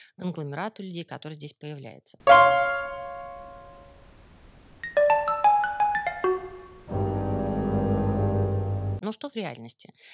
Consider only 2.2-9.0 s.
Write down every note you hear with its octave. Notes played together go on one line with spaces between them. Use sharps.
C#5 F5 C6
A#6
D5
A5
E6
G#5
F#6
G#5
A6
F5
F#4
G#1 G2